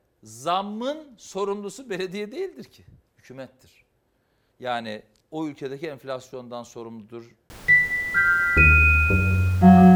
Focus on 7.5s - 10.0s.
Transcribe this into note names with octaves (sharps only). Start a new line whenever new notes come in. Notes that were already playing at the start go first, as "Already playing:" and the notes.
B6
F6 G6 B6
D#2 F6 D#7
F#2
F#3 F5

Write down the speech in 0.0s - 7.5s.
zammın sorumlusu belediye değildir ki. Hükümettir. Yani o ülkedeki enflasyondan sorumludur,